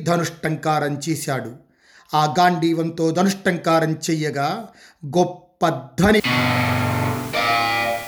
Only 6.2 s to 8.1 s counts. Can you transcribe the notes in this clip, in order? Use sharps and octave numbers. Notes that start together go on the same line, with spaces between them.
B2 D3
D5 F5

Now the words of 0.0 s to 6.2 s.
ధనుష్టంకారం చేశాడు. ఆ గాంధీవంతో ధనుష్టంకారం చెయ్యగా గొప్ప ధ్వని